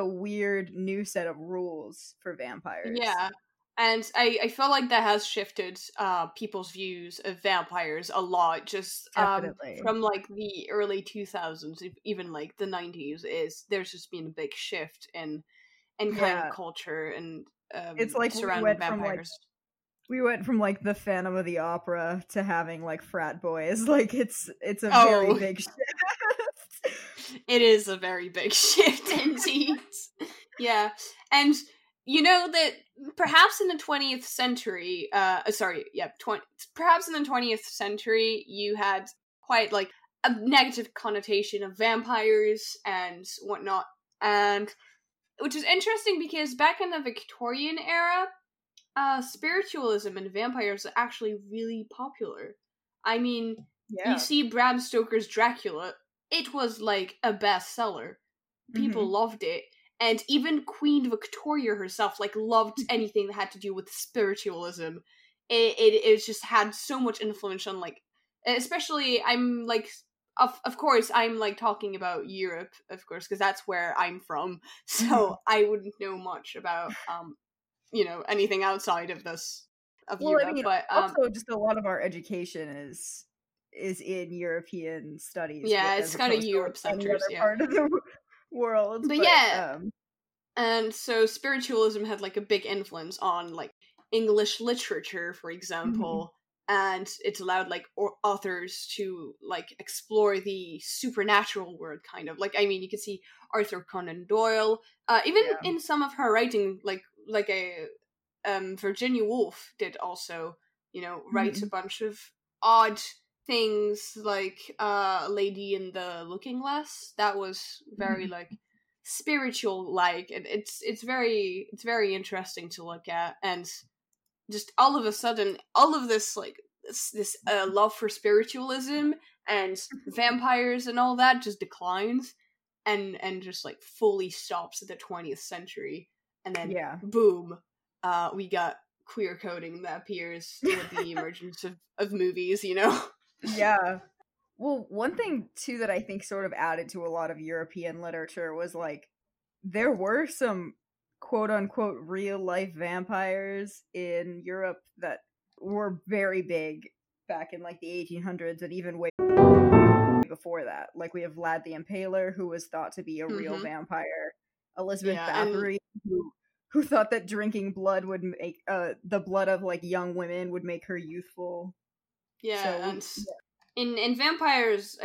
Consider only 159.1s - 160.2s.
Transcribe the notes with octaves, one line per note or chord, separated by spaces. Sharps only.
F#4
F#4
F#1 E2 C#3 E3 G4
F#4
A#1 A2 F3 A4
B2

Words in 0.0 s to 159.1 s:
weird new set of rules for vampires. Yeah. And I, I feel like that has shifted uh, people's views of vampires a lot. Just um, from like the early 2000s, e- even like the 90s, is there's just been a big shift in in kind Yeah. of culture and um, It's like we surrounding went from, like, vampires. We went from like the Phantom of the Opera to having like frat boys. Like it's it's a Oh. very big shift. It is a very big shift indeed. yeah. And you know that perhaps in the 20th century, uh uh, sorry, yeah, 20 perhaps in the 20th century you had quite like a negative connotation of vampires and whatnot. And which is interesting because back in the Victorian era, uh spiritualism and vampires are actually really popular. I mean, yeah. you see Bram Stoker's Dracula, it was like a bestseller. People Mm-hmm. loved it. And even Queen Victoria herself like loved anything that had to do with spiritualism. It it, it just had so much influence on like especially I'm like of of course I'm like talking about Europe, of course, because that's where I'm from. Mm-hmm. So I wouldn't know much about um you know anything outside of this of well, Europe. I mean, but um, also just a lot of our education is is in European studies. Yeah, it's kinda Europe like, any yeah. part of the world. But yeah. um, and so spiritualism had like a big influence on like english literature for example and it's allowed like or- authors to like explore the supernatural world kind of like i mean you can see arthur conan doyle uh, even Yeah. in some of her writing like like a um virginia woolf did also you know write a bunch of odd things like uh lady in the looking glass. That was very Mhm. like spiritual like and it's it's very it's very interesting to look at. And just all of a sudden all of this like this, this uh, love for spiritualism and vampires and all that just declines and and just like fully stops at the 20th century. And then yeah, boom uh we got queer coding that appears with the emergence of, of movies you know yeah. Well, one thing too that I think sort of added to a lot of European literature was like there were some quote unquote real life vampires in Europe that were very big back in like the 1800s and even way